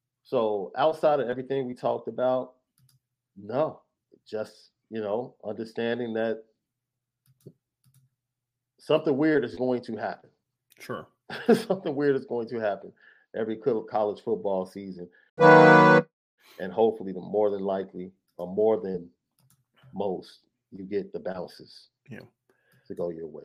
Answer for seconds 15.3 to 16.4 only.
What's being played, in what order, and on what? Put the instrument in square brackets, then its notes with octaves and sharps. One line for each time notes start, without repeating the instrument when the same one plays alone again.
[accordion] D#3 F#3 A#3 B4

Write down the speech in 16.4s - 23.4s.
and hopefully the more than likely or more than most you get the bounces yeah. to go your way